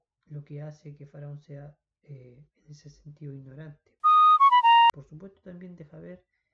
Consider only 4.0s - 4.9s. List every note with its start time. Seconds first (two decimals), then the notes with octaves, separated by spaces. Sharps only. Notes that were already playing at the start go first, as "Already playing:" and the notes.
4.04 D#6
4.40 C#6
4.51 B5
4.63 A#5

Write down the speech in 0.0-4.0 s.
lo que hace que Faraón sea eh, en ese sentido ignorante.